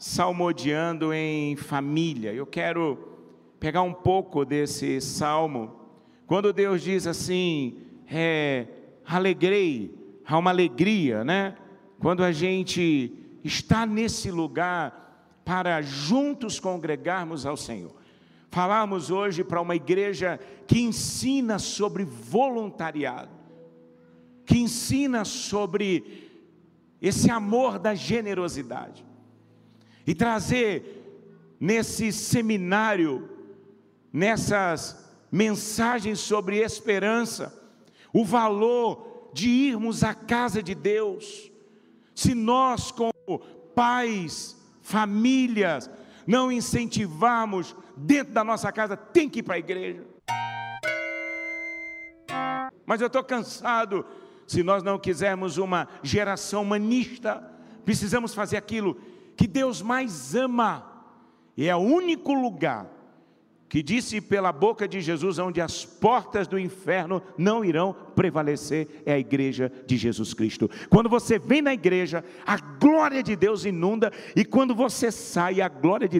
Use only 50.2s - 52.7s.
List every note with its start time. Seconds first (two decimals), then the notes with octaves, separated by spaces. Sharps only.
50.28 A#2 F#5 G5 A#5
50.83 E4 C#5 D#5 F#6 C7 C#7
52.29 D#3 C4 F4 C#6